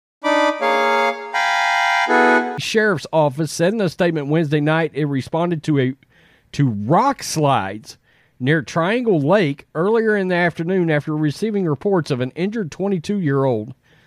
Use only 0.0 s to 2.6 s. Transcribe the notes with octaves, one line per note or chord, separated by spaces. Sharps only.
D4 D#4 B5 D6
A#3 G#4 C#5 F5
F5 G5 G#5 A#5 B5
B3 E4 F#4 G#4 A4